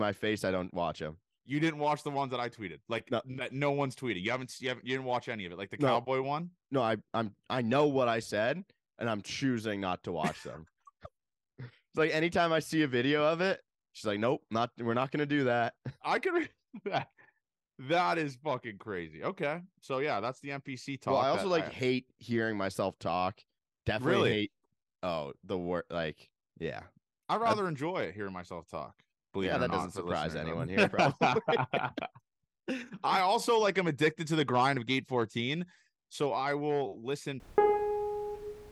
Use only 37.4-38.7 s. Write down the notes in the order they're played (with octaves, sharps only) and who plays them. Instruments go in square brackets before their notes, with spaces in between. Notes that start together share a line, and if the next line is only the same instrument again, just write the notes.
[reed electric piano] G#4